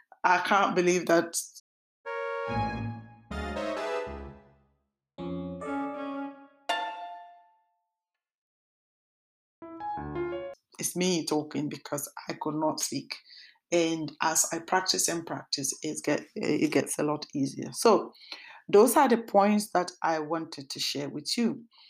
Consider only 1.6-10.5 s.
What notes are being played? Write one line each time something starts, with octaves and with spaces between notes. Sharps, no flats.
A#4 C#5
A1 A#2 G#5
D2 F#3 G#3 D#5 F5 A6
D#4 C5 C#5 D#5 E5
G4 G#4 B4 E5 A5 E6
C#2
F2 F3 C#4
C#4 A4 D5 D#5
C#4
F5 A5
E4
G#5
D2
F4
C#5